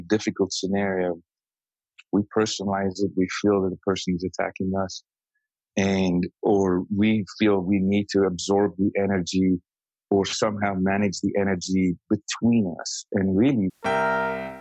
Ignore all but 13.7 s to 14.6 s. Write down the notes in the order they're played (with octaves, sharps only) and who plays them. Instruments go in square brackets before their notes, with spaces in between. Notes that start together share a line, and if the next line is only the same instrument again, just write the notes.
[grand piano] C2 E5 G5 [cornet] A#4